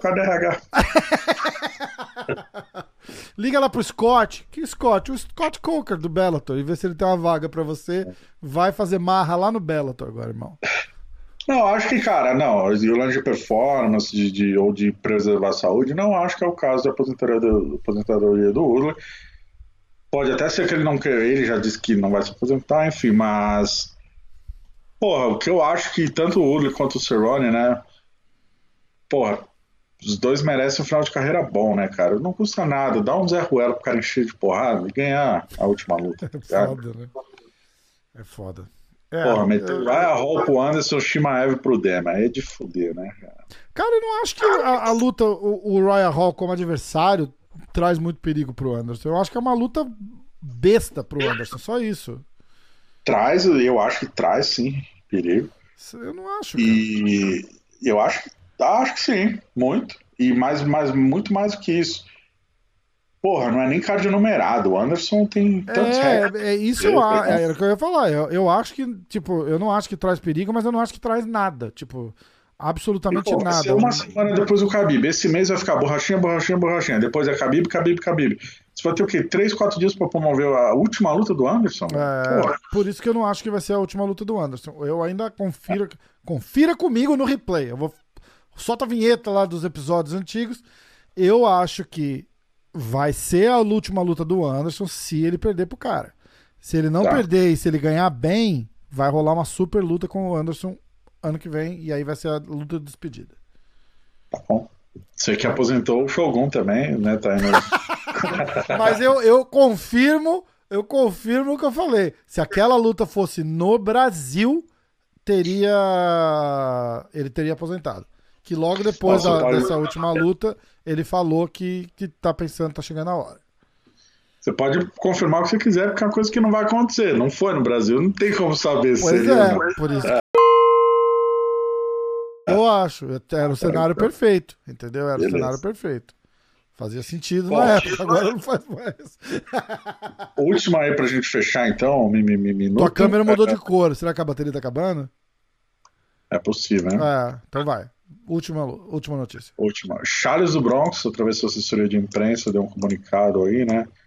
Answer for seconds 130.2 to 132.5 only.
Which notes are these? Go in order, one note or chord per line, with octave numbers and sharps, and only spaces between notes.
A#4 C6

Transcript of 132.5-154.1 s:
que eu acho. Era o cenário é. perfeito, entendeu? Era Beleza. o cenário perfeito. Fazia sentido Bom, na época, agora não faz mais. Última aí pra gente fechar, então, minuto. Tua câmera mudou de cor. Será que a bateria tá acabando? É possível, né? É, então vai. Última, última notícia. Última. Charles do Bronx, através da assessoria de imprensa, deu um comunicado aí, né?